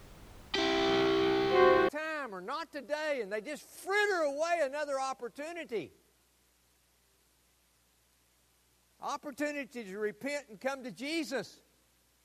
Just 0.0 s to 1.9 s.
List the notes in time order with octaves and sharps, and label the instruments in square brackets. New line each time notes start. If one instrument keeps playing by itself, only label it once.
[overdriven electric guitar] E4 G4
[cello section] F#4 C5